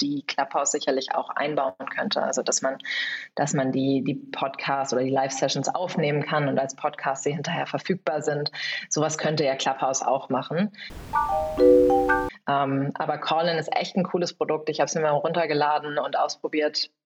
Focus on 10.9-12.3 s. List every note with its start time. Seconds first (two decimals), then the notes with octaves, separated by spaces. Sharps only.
11.13 A5 A#5 D6 F#6
11.29 D#5 G5
11.58 D4 F#4 B4
11.90 G5
12.08 G5 A5 D6 F#6 G6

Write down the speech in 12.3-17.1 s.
Ähm, aber Callin ist echt ein cooles Produkt. Ich habe es mir mal runtergeladen und ausprobiert.